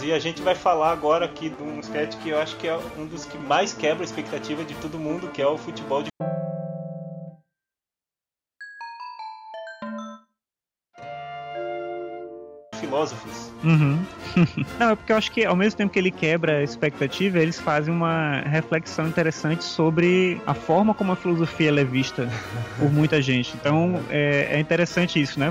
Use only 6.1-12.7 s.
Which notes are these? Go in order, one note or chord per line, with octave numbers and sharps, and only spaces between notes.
D#3 F3 C5 C#5 E5 G5
G#6
A#5
B5
A5
E5
G6
A3
E6
E2 D3 F5
F4 D5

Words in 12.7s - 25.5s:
filósofos. Uhum. Não, é porque eu acho que ao mesmo tempo que ele quebra a expectativa, eles fazem uma reflexão interessante sobre a forma como a filosofia é vista por muita gente. Então é, é, interessante isso, né?